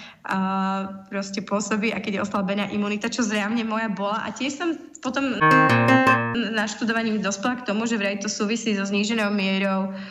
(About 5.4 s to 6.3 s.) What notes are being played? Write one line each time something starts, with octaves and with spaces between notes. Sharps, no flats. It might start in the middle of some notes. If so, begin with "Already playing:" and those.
Already playing: D#3
C4
A#2
C4
A#2 C5